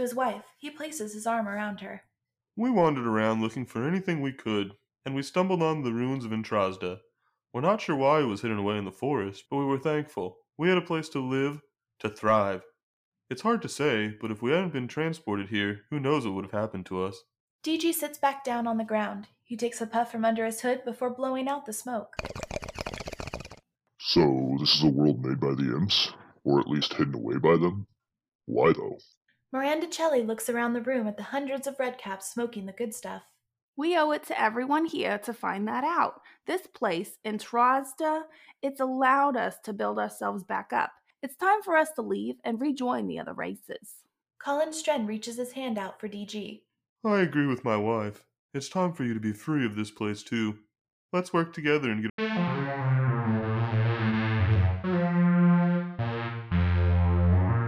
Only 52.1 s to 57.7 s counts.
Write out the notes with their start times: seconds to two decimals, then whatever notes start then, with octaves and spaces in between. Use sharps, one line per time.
52.18 A3
52.37 F3
52.47 C3
52.54 C#3
52.80 C3
53.07 A#2
53.25 A2
53.42 A2
53.56 A#2
53.71 A2
53.85 A#2
53.98 A2
54.13 A2
54.39 F#2
54.48 A2
54.55 F#2
54.84 F#3
54.93 F3
55.99 A#2
56.51 F2
57.31 F#2
57.49 A#2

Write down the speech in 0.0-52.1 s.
his wife. He places his arm around her. We wandered around looking for anything we could, and we stumbled on the ruins of Entrasda. We're not sure why it was hidden away in the forest, but we were thankful. We had a place to live, to thrive. It's hard to say, but if we hadn't been transported here, who knows what would have happened to us. DG sits back down on the ground. He takes a puff from under his hood before blowing out the smoke. So, this is a world made by the imps? Or at least hidden away by them? Why though? Miranda Celli looks around the room at the hundreds of redcaps smoking the good stuff. We owe it to everyone here to find that out. This place, Entrasda, it's allowed us to build ourselves back up. It's time for us to leave and rejoin the other races. Colin Stren reaches his hand out for DG. I agree with my wife. It's time for you to be free of this place too. Let's work together and get